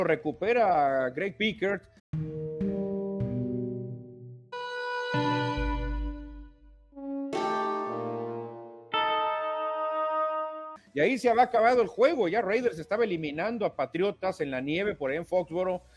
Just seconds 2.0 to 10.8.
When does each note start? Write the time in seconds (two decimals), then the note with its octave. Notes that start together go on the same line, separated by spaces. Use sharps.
2.13 D#3
2.61 G3
3.20 B2
4.53 B4
5.14 B2 D4
5.57 G1
6.94 C#4
7.33 A3 D#4 G4 A4
7.87 A#2
8.94 D#4 A4